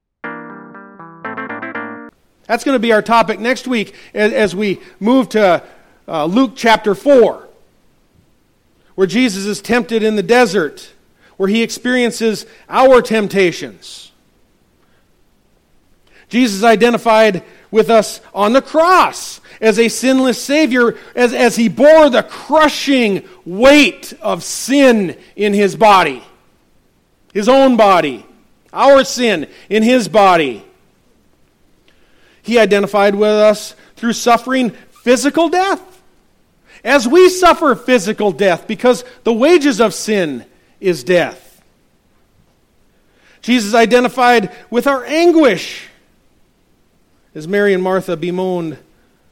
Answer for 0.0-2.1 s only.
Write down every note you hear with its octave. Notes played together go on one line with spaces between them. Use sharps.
E3 A#3 D4
G3
G3
E3
A2 A3 C4
A3 C4
A2 A#3 D4
C4 E4
A2 A#3 D4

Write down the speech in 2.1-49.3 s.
That's going to be our topic next week as, we move to uh, Luke chapter 4, where Jesus is tempted in the desert, where he experiences our temptations. Jesus identified with us on the cross as a sinless Savior, as, as he bore the crushing weight of sin in his body, his own body, our sin in his body. He identified with us through suffering physical death. As we suffer physical death, because the wages of sin is death. Jesus identified with our anguish as Mary and Martha bemoaned